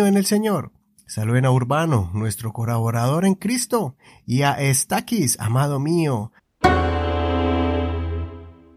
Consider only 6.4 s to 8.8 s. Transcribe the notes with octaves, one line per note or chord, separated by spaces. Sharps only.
E2 D3 C4 E4 F#4 G#4